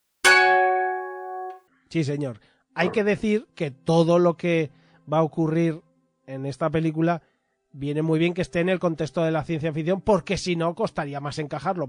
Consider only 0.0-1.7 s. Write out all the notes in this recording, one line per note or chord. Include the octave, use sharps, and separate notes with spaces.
F#4 C#5 G#5 F#6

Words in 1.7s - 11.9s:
Sí, señor. Hay que decir que todo lo que va a ocurrir en esta película viene muy bien que esté en el contexto de la ciencia ficción, porque si no costaría más encajarlo.